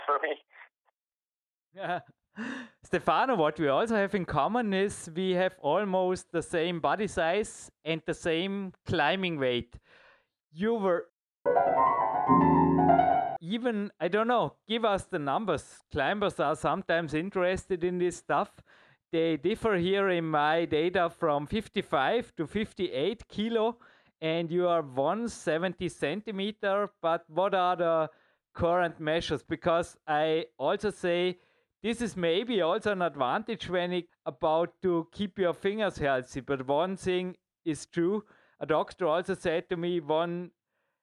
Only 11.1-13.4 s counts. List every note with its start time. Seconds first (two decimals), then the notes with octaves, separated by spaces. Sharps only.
11.46 B4 C#5
11.55 F5 G5
11.67 E5 F#5
11.77 A#5 C6
11.86 B5 C#6
12.01 G5 A5
12.14 F#5 G#5
12.27 E2 C#3 F#3 A#5 C6
12.41 A5 B5
12.55 G#5 A#5
12.78 F#5 G#5
12.88 F5 G5
12.99 E5 F#5
13.09 F5 G5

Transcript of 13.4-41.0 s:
even, I don't know, give us the numbers. Climbers are sometimes interested in this stuff. They differ here in my data from 55 to 58 kilo, and you are 170 centimeter. But what are the current measures? Because I also say this is maybe also an advantage when it about to keep your fingers healthy. But one thing is true. A doctor also said to me one